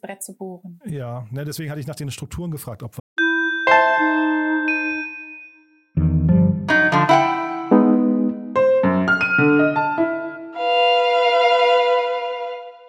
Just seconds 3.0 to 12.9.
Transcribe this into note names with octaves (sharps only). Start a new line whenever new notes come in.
E4 G6
C5 E5 A5
D#4
D#7
E2 D#3
G1 F3 G3
F#3 D#4
D3 F3
E4 F#5 G5
G#3 B3 D#4
C5
F#2
F6
D#7
D3
D#5
A5
E4
B4 F5